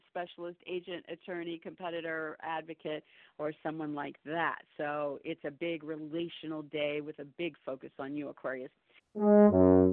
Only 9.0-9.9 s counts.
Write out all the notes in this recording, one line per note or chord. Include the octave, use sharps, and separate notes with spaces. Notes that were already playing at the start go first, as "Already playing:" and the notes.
G#3
F#2